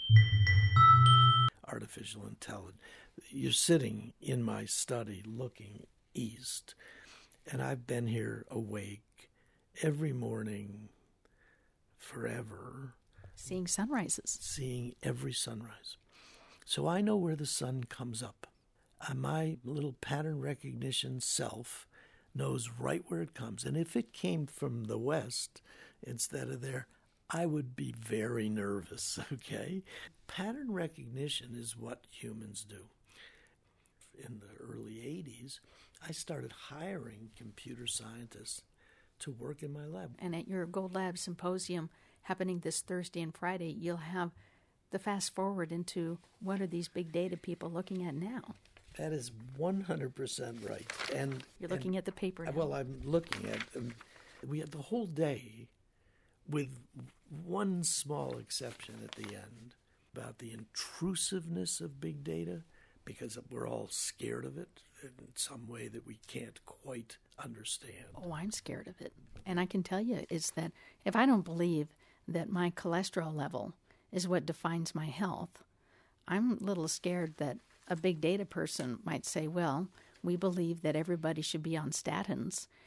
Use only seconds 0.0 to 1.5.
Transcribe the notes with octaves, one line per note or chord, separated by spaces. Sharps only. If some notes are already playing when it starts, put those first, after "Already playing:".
Already playing: G7
A2
B6
G2
B6
G2
B2 E6
G7